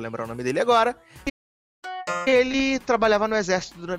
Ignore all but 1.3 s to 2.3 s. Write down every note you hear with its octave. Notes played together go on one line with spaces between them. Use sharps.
F#4
F3 D#5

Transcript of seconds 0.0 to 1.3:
lembrar o nome dele agora, e